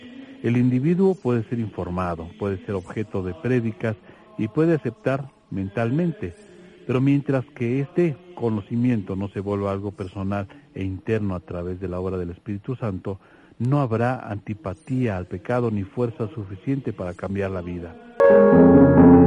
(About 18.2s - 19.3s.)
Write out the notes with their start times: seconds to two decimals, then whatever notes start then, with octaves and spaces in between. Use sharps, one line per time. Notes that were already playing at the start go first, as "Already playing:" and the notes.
Already playing: A#4 C#5
18.29 G#3
18.52 F2
18.74 C#3
18.97 F2